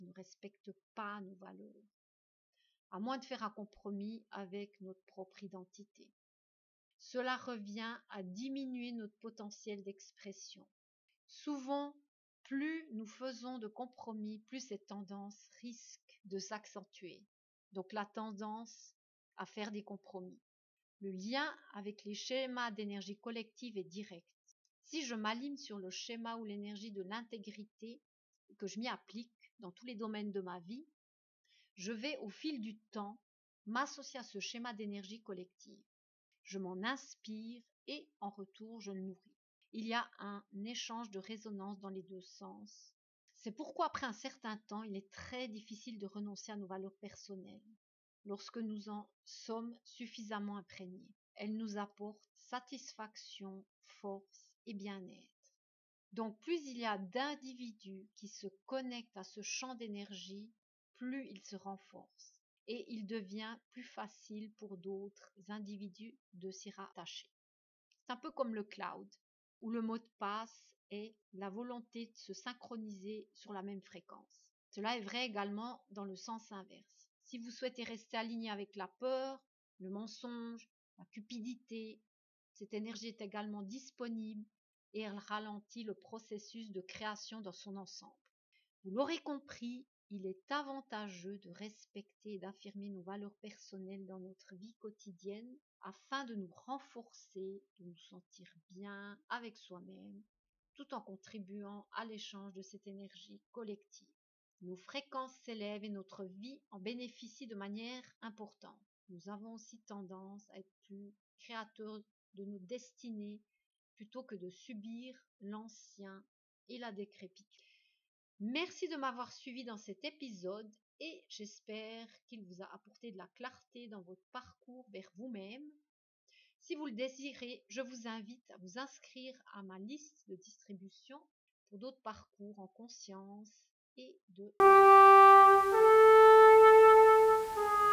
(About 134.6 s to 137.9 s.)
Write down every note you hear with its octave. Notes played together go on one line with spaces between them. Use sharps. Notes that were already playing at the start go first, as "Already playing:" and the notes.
Already playing: G4
A4
G#4